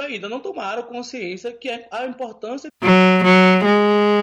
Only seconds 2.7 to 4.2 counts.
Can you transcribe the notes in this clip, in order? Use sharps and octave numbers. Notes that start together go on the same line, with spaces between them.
F#3
F#3
G#3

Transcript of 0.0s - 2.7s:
ainda não tomaram consciência que é a importância